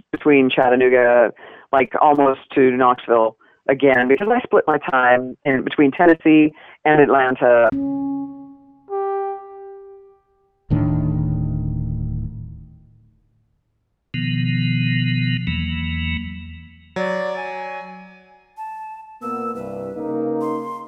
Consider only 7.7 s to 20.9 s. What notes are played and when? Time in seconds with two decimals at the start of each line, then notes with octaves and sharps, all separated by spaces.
7.72 C#4
8.91 G4
10.70 D1 A2 D#3 D4
14.14 B2 D#3 F3 B3
15.47 E2 E3 F#3 A#3
16.96 F#3 D5
17.36 G#5
18.57 A5
19.22 A#2 A#3 B3 E6
19.55 C2 G2 B4
19.95 C#3 A#3 D#4
20.41 C6